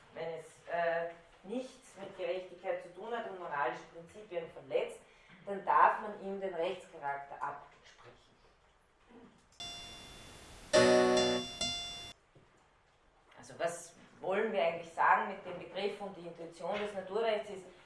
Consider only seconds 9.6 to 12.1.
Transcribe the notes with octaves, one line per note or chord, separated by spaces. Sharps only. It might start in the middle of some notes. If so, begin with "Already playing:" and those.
Already playing: F5
B2 F#3 D4 D#5
F5
F5